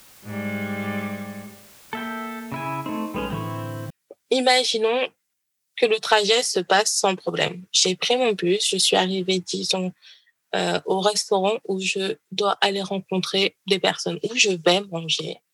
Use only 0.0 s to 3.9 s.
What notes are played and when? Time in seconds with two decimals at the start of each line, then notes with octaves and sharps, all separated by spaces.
0.25 G#2 G3
1.93 A#3 A4 E5 G5
2.52 C#3 E4 G#5
2.86 A3 C4 D#4
3.14 A#1 G3 G#3 C#4 A4 B4
3.30 A2 D3 E3 C4 E4 C#6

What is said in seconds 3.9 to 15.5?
Imaginons que le trajet se passe sans problème. J'ai pris mon bus, je suis arrivée, disons, euh, au restaurant où je dois aller rencontrer des personnes, où je vais manger